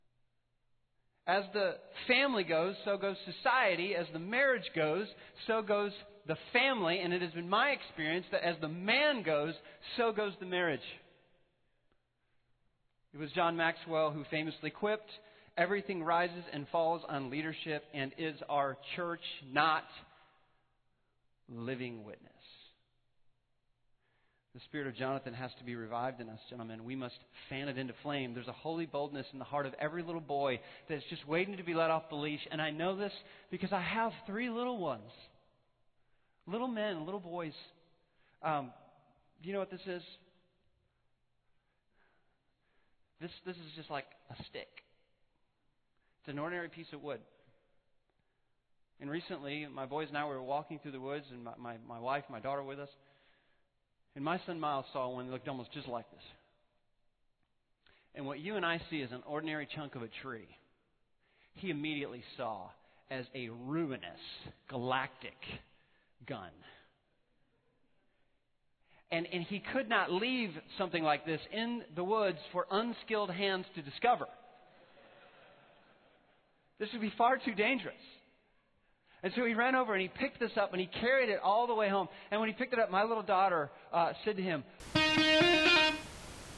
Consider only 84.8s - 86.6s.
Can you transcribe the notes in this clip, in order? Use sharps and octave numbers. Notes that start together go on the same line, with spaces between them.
D#4
D#4
F4
D#4
F4
D#4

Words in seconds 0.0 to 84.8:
As the family goes, so goes society. As the marriage goes, so goes the family. And it has been my experience that as the man goes, so goes the marriage. It was John Maxwell who famously quipped, Everything rises and falls on leadership, and is our church not living witness? The spirit of Jonathan has to be revived in us, gentlemen. We must fan it into flame. There's a holy boldness in the heart of every little boy that's just waiting to be let off the leash. And I know this because I have three little ones little men, little boys. Um, do you know what this is? This, this is just like a stick. An ordinary piece of wood. And recently, my boys and I were walking through the woods, and my, my, my wife, my daughter with us. And my son Miles saw one that looked almost just like this. And what you and I see as an ordinary chunk of a tree, he immediately saw as a ruinous galactic gun. And, and he could not leave something like this in the woods for unskilled hands to discover. This would be far too dangerous. And so he ran over and he picked this up and he carried it all the way home. And when he picked it up, my little daughter uh, said to him,